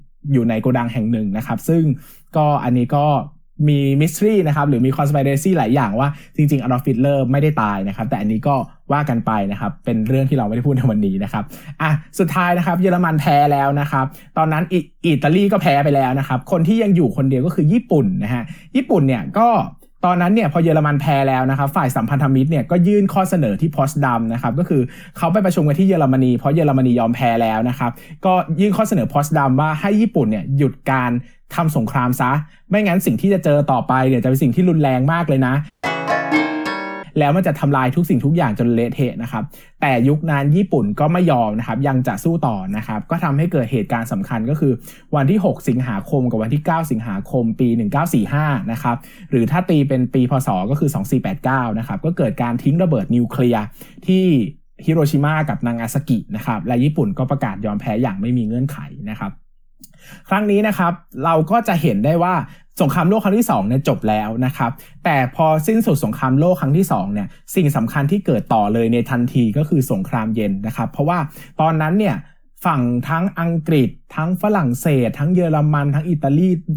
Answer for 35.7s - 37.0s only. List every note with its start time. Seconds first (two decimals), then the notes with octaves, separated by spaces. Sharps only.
35.84 C#3 E3 F#4 F#5
36.08 C#4 E4 D#5 F5 C6
36.32 A#3 D#4 C5 C#5 G5
36.65 G3 C#5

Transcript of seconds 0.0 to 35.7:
อยู่ในโกดังแห่งหนึ่งนะครับ ซึ่งก็อันนี้ก็ มี mystery นะครับหรือมี conspiracy หลายอย่างว่าจริงๆอดอล์ฟ ฮิตเลอร์ไม่ได้ตายนะครับ แต่อันนี้ก็ ว่ากันไปนะครับ เป็นเรื่องที่เราไม่ได้พูดในวันนี้นะครับอะสุดท้ายนะครับ เยอรมันแพ้แล้วนะครับตอนนั้นอิอิตาลีก็แพ้ไปแล้วนะครับ คนที่ยังอยู่คนเดียวก็คือญี่ปุ่นนะฮะญี่ปุ่นเนี่ยก็ตอนนั้นเนี่ยพอเยอรมันแพ้แล้วนะครับฝ่ายสัมพันธมิตรเนี่ยก็ยื่นข้อเสนอที่พอสดัมนะครับก็คือเขาไปประชุมกันที่เยอรมนีเพราะเยอรมนียอมแพ้แล้วนะครับก็ยื่นข้อเสนอพอสดัมว่าให้ญี่ปุ่นเนี่ยหยุดการทำสงครามซะไม่งั้นสิ่งที่จะเจอต่อไปเนี่ยจะเป็นสิ่งที่รุนแรงมากเลยนะ